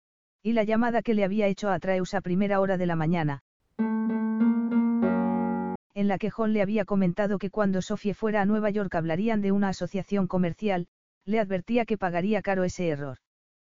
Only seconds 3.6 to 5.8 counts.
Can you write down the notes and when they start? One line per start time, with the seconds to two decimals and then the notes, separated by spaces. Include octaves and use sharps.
3.79 A3
4.09 A3
4.40 A#3
4.71 A#3
5.02 F#2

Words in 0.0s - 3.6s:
Y la llamada que le había hecho a Atreus a primera hora de la mañana,